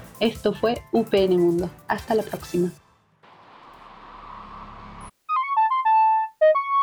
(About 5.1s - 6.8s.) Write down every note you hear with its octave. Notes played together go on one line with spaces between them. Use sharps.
D#6
C6
C#6
A5
C6
A5
D#5
C#6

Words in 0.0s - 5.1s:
Esto fue UPN Mundo. Hasta la próxima.